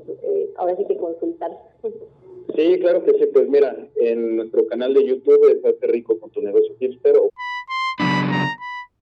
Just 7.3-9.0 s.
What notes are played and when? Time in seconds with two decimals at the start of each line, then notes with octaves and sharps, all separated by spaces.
7.38 B5
7.69 C6
7.99 C#3 F#3 B3 D4 B5
8.31 A#5
8.61 B5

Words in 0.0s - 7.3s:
eh, ahora sí que consultar? Sí, claro que sí. Pues mira, en nuestro canal de YouTube es Hace Rico con tu negocio hipster o